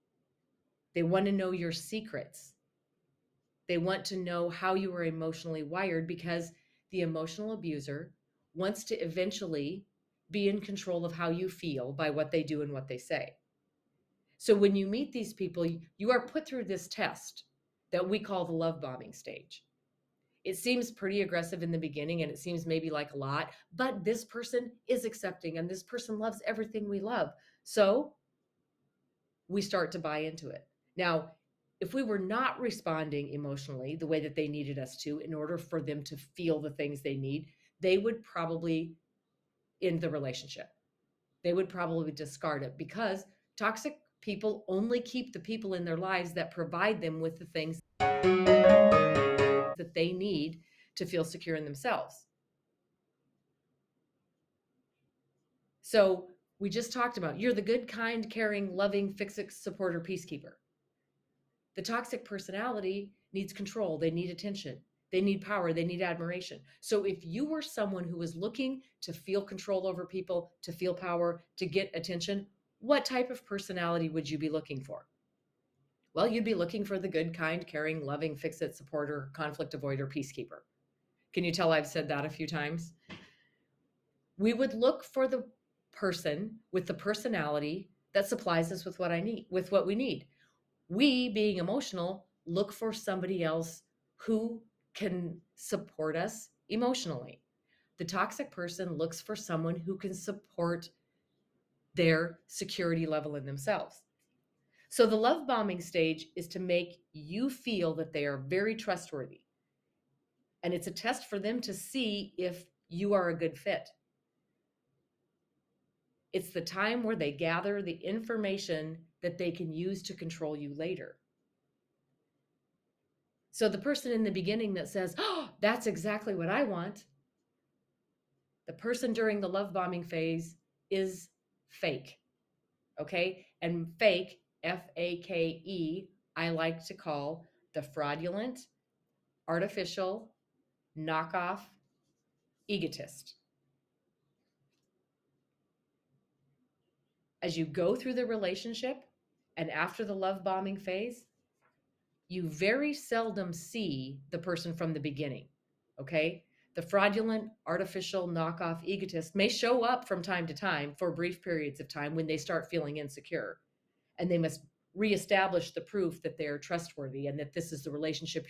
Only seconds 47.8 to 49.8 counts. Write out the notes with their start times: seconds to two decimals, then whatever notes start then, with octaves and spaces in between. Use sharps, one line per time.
48.00 C#3 F#5
48.23 F#3
48.46 F#3 D#5
48.64 C#5
48.69 G#3 D#5
48.92 D#3 D#6
49.15 C#3
49.38 C#3